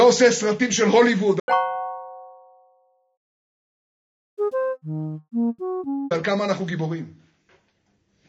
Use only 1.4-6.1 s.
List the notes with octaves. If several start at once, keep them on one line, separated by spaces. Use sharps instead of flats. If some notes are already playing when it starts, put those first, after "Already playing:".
C5 F#5 A#5 C#6
G#4
C5
D#3
A#3
F#4
C#4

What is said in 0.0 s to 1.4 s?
עושה סרטים של הוליווד